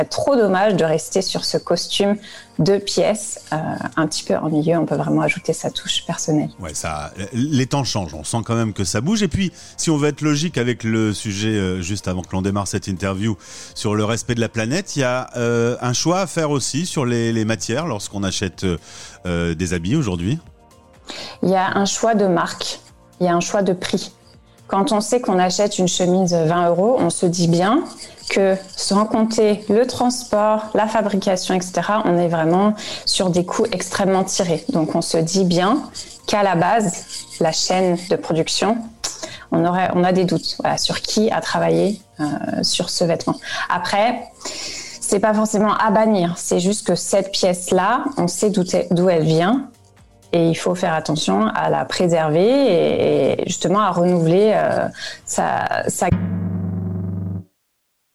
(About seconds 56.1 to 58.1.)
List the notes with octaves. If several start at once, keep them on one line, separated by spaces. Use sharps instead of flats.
G2 F3 F#3 A3